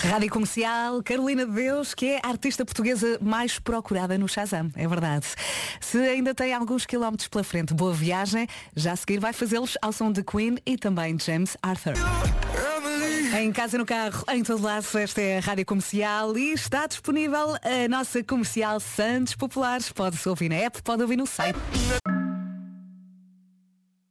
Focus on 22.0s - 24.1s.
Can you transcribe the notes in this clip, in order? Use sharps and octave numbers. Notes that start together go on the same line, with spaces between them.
F#3 C4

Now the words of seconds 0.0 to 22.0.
Rádio Comercial, Carolina de Deus, que é a artista portuguesa mais procurada no Shazam, é verdade. Se ainda tem alguns quilómetros pela frente, boa viagem, já a seguir vai fazê-los ao som de Queen e também James Arthur. Em casa, no carro, em todo lado, esta é a Rádio Comercial e está disponível a nossa comercial Santos Populares. Pode-se ouvir na app, pode ouvir no site.